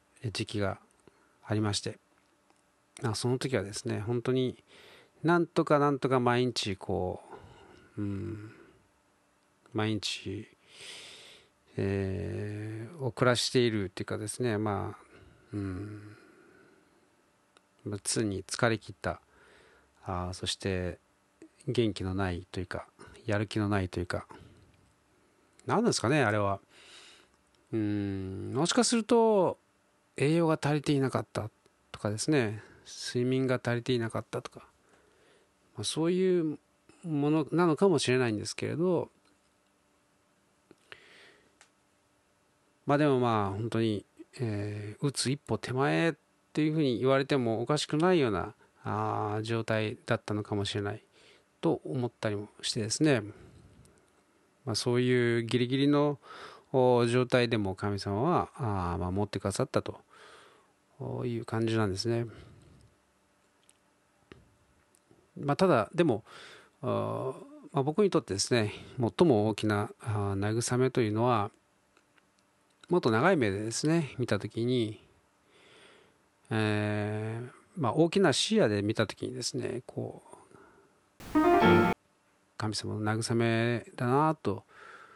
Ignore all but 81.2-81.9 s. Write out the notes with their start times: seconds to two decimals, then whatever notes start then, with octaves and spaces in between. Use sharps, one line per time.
81.35 D#4
81.44 F4
81.53 G4
81.62 G2 F3 A#3 A4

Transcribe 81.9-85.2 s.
神様の慰めだなと